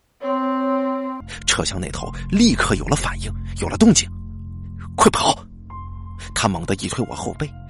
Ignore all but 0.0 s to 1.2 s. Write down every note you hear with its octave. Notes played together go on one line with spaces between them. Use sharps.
C4 C#5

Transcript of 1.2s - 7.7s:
车厢那头立刻有了反应，有了动静。快跑！他猛地一推我后背，